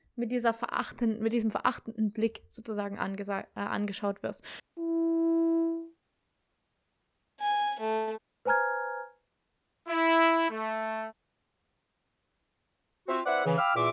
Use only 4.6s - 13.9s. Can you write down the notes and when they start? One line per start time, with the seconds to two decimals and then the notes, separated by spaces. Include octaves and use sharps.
4.78 E4
7.40 G#5
7.80 A3
8.45 B4 C5 G#5 A#5 F6 G#6
9.88 E4
10.50 A3
13.08 C4 F4 F#4 E5
13.26 C4 E4 B4 D5 E5 F#5
13.45 C#3 E3
13.58 F5 G5 B5 D6 E6 F6
13.75 E2 A#2 E5 D6